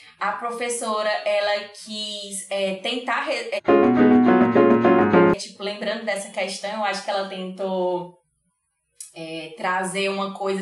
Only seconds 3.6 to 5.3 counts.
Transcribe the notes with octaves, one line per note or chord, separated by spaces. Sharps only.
G#3 C#4 F4
B2
G#3 B3 D#4
B2
F#3 B3 F4
A#2
G#3 C#4 F4
A#2
F#3 C#4 F4
G#2
F3 G#3 C#4 F4